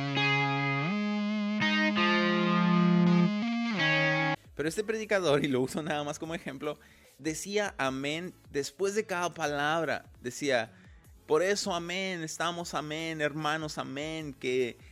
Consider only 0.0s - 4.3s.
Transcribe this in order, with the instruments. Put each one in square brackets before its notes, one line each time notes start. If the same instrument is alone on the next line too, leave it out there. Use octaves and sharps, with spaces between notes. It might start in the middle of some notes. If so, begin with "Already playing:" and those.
Already playing: [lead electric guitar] C#3
[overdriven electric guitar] G#4
[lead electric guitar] G#3
[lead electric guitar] G#3 [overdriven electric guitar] D#4
[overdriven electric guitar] F3
[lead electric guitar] G#3
A#3
[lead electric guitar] D#3 [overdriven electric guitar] C#4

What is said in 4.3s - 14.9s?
Pero este predicador, y lo uso nada más como ejemplo, decía amén después de cada palabra. Decía, por eso amén, estamos amén, hermanos, amén, que